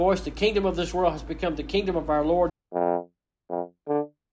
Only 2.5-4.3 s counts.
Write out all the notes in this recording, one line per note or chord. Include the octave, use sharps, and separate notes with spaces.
F2
F2
D3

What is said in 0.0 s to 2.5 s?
voice, The kingdom of this world has become the kingdom of our Lord